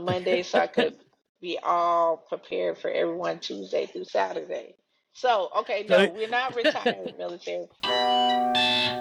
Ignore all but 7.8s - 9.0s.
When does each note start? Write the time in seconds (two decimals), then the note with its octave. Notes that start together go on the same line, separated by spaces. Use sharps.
7.84 B2 G4 B5
8.55 A#2 A5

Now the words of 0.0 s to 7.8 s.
Monday so I could be all prepared for everyone Tuesday through Saturday. So, okay, no, we're not retired military.